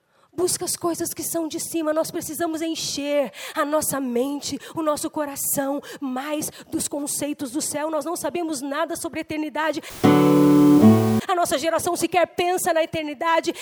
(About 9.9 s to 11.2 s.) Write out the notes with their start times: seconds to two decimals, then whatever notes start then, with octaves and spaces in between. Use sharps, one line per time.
10.04 D3 F#3 B3 D4
10.81 A2 A3 F#4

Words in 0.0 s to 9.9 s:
Busca as coisas que são de cima. Nós precisamos encher a nossa mente, o nosso coração, mais dos conceitos do céu. Nós não sabemos nada sobre a eternidade.